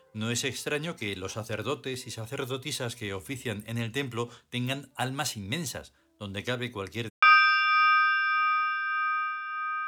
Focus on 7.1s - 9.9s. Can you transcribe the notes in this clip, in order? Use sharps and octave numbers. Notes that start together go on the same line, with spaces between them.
D#6 G6 D7